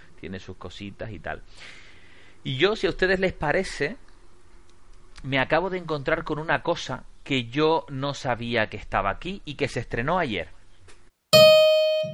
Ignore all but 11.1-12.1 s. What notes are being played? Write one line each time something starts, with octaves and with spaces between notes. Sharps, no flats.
D#5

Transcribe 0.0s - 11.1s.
tiene sus cositas y tal. Y yo, si a ustedes les parece, me acabo de encontrar con una cosa que yo no sabía que estaba aquí y que se estrenó ayer.